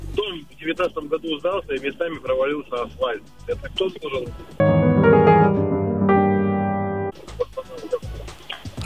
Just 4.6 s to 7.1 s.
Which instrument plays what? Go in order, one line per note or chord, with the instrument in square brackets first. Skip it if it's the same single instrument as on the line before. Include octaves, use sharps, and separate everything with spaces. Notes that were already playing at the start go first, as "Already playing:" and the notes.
Already playing: [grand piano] G#2 D#3 C#5
E2
B3
G3
A#4
D#3 G#4
E2 G#4
G3
G2
G2
A#3
G3
G4
G2